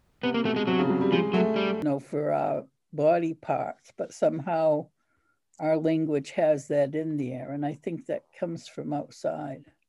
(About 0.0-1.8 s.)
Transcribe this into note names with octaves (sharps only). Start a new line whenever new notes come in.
C3 B3
A#3
B2 A3
G#3
C3 F#3
C#3
F#3
G3
F3 G#3
F#3 A3
G3